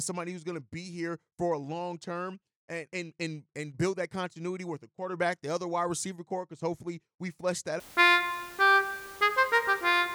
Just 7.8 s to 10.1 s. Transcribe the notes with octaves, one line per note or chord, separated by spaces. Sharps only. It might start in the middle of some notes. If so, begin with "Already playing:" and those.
F4
G4
G#4
C5
A#4
G4
F4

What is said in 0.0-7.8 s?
somebody who's going to be here for a long term, and and and and build that continuity with the quarterback, the other wide receiver core, because hopefully we flesh that